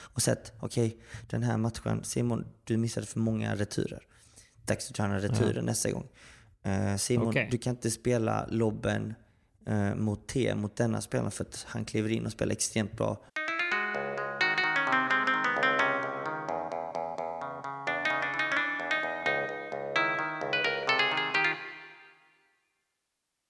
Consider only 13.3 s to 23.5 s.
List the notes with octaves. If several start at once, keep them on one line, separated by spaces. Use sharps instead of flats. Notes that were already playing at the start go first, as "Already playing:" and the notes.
D#4
E4
F4
G#3 F#4
C#2
G#3
D#3 F#4
F#4
D#3
C#4
C3
C4
G#3 C4
C4
D#3
B3
C#2
C4
C3 C#4
C#2
D#3
E2
E2
E2
E2
C#3
C#3
E2 D4
C#3 D#4
D4
E3
D#4
C#4
E3 D4
E2
D#4
E2
C#2 D#4
C#2
C#2
D#3 E4
D#3
C#2
B4
C#2 A#4
C3 A4
G#4
D#3
G#4
D#3 G4
F4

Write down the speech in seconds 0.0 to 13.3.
och sett, okej, den här matchen, Simon, du missade för många returer. Dags att träna returer nästa gång. Eh, Simon, Okej. du kan inte spela lobben eh, mot T, mot denna spelaren för att han kliver in och spelar extremt bra